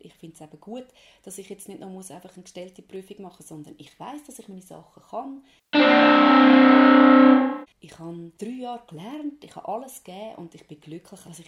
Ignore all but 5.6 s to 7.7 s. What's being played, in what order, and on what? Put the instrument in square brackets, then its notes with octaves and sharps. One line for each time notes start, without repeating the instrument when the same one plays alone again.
[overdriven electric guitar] C4 D4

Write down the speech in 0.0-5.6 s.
Ich finde es eben gut, dass ich jetzt nicht noch muss einfach eine gestellte Prüfung machen muss, sondern ich weiß, dass ich meine Sachen kann.